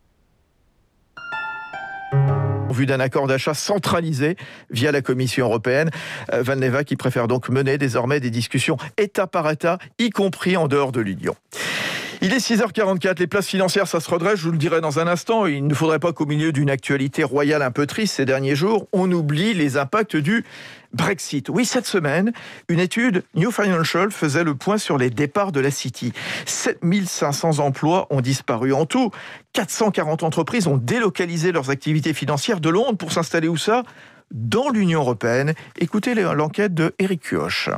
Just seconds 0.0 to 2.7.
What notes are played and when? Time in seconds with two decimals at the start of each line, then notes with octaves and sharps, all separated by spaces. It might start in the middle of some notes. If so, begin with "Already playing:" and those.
1.17 F6
1.32 A5
1.73 G5
2.12 C#3
2.28 G#2